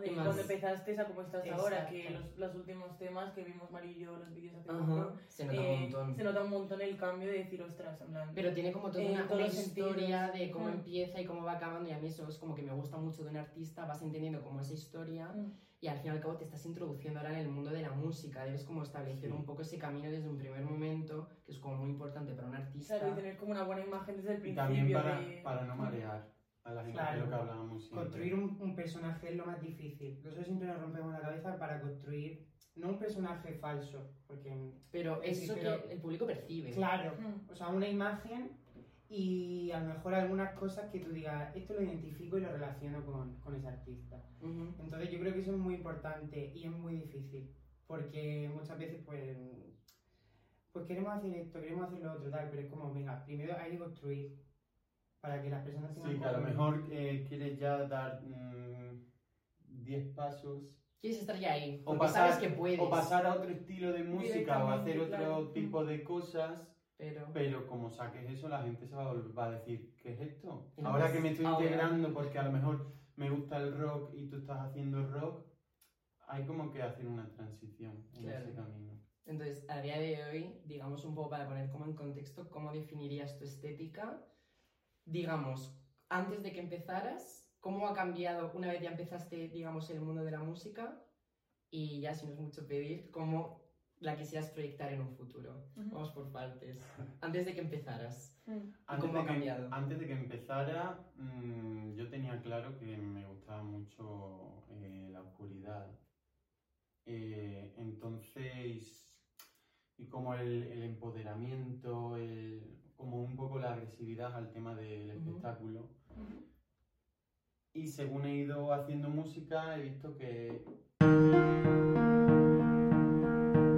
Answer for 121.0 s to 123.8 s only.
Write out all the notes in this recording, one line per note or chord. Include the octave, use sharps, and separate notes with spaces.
D#3
F4
D#3
A#3
D#3
A#3
D#3
A#3
D#3